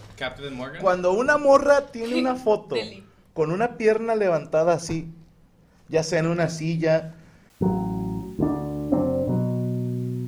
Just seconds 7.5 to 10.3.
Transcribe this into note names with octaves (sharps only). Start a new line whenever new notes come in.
A1 F#3
D2 D3 D4
F#1 F#3 C4 D4
B2 F#3